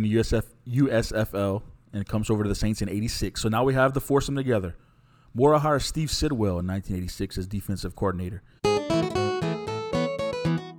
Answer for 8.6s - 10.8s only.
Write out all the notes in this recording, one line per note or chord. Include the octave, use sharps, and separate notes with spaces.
G#2 G#4
D4
E3 A3 E4
F#4
E4
G#2 F#4
E3 A3 G#4
A2 A4
E3 B3 C#5
A2 C#5
B4
E3 B3
F#4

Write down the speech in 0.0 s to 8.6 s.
the USF, USFL and comes over to the Saints in 86. So now we have the foursome together. Mora hires Steve Sidwell in 1986 as defensive coordinator.